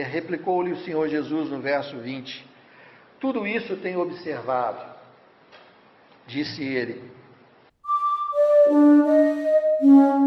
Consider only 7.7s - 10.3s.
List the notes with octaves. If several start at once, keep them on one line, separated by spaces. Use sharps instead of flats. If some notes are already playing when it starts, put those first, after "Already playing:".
D6
D5
D4
D#5
C#4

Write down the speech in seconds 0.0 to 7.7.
Replicou-lhe o Senhor Jesus no verso 20. Tudo isso tenho observado, disse ele,